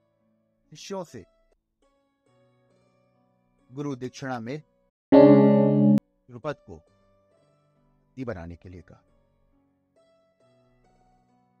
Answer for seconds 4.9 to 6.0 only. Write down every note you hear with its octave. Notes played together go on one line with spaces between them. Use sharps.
C#3 G#3 C#4 D4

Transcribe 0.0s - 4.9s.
शिष्यों से गुरु दीक्षिणा में